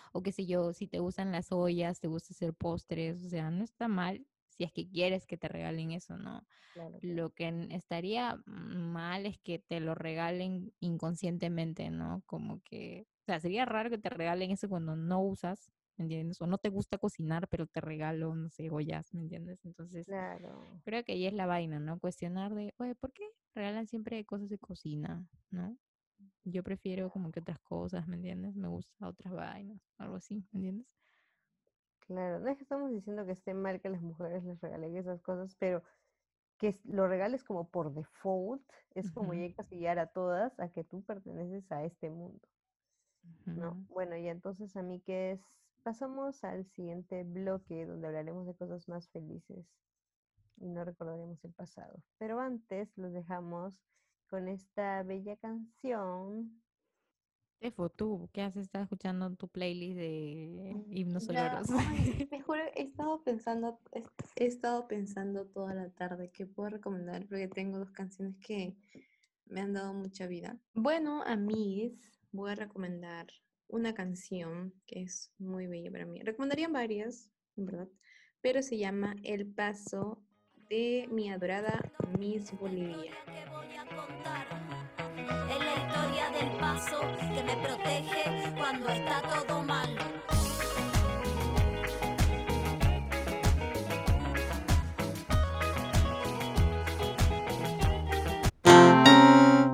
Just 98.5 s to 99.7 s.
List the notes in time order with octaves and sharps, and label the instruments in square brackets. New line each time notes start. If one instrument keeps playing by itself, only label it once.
[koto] C3 A3 [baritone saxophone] F3 [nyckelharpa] C4
[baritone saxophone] C#4 [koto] A#5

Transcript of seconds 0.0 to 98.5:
o qué sé yo, si te gustan las ollas, te gusta hacer postres, o sea, no está mal si es que quieres que te regalen eso, ¿no? Lo que estaría mal es que te lo regalen inconscientemente, ¿no? Como que, o sea, sería raro que te regalen eso cuando no usas, ¿me entiendes? O no te gusta cocinar, pero te regalo, no sé, ollas, ¿me entiendes? Entonces, creo que ahí es la vaina, ¿no? Cuestionar de, oye, ¿por qué regalan siempre cosas de cocina, ¿no? Yo prefiero como que otras cosas, ¿me entiendes? Me gusta otras vainas, algo así, ¿me entiendes? Claro, no es que estamos diciendo que esté mal que las mujeres les regalen esas cosas, pero que lo regales como por default es como ya encasillar a todas a que tú perteneces a este mundo. ¿No? Bueno, y entonces a mí que es, pasamos al siguiente bloque donde hablaremos de cosas más felices y no recordaremos el pasado. Pero antes los dejamos con esta bella canción Tefo, tú, ¿qué has estado escuchando tu playlist de mm, himnos sonoros? te juro, he estado pensando, he estado pensando toda la tarde qué puedo recomendar, porque tengo dos canciones que me han dado mucha vida. Bueno, a mí voy a recomendar una canción que es muy bella para mí. Recomendarían varias, en verdad, pero se llama El Paso de mi adorada Miss Bolivia del paso que me protege cuando está todo mal.